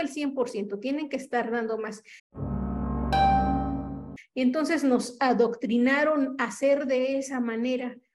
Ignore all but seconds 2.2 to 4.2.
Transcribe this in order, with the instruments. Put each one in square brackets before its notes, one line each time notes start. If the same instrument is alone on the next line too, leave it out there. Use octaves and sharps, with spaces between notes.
[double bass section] F#1 C2
[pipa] G5